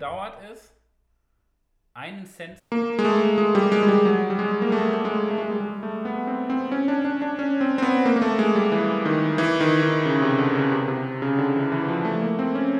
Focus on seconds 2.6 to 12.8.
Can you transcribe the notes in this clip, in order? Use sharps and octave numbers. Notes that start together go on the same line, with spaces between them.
A#3
G#3
A3
G#3
G3
G#3
G#3
G3
F#3
G3
G#3
A#3
A3
A3
G#3
A3
G#3
G3
G#3
A3
B3
C4
C4
C#4
D4
D4
D4
C#4
C4
C4
B3
A#3
A#3
A3
G#3
G3
E3
D#3
E3
D#3
D#3
C#3
C3
D3
C#3
C3
C3
C#3
D3
E3
E3
F3
A3
A#3
C4
C#4